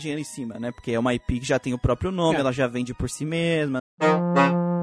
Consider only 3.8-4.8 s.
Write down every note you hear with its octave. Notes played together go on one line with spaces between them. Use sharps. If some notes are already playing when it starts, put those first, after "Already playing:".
D#3 F3
C#3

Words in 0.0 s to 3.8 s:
dinheiro em cima, né? Porque é uma IP que já tem o próprio nome, É. ela já vende por si mesma,